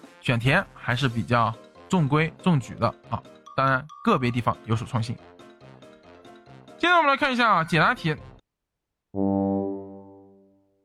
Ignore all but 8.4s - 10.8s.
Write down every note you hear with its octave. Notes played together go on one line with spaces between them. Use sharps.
G2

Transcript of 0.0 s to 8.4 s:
选填还是比较中规中矩的啊，当然个别地方有所创新。接着我们来看一下啊，解答题，